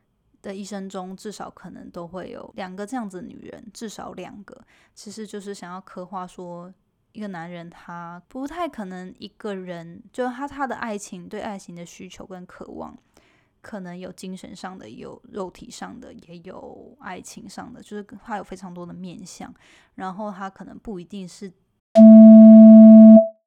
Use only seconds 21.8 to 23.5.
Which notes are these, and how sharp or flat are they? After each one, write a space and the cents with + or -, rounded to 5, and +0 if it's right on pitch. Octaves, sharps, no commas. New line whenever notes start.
A3 +0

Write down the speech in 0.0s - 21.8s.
的一生中至少可能都会有两个这样子的女人，至少两个，其实就是想要刻画说。一个男人，他不太可能一个人，就他他的爱情对爱情的需求跟渴望，可能有精神上的，有肉体上的，也有爱情上的，就是他有非常多的面相。然后他可能不一定是